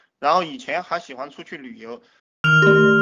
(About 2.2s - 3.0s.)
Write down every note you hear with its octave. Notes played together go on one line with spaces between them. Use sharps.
D#3 F6 F7
A3 G4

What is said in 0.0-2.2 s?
然后以前还喜欢出去旅游，